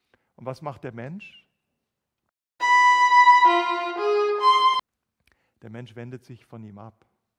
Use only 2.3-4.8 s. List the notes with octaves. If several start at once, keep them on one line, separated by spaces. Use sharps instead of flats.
B5
F4
G#4
C6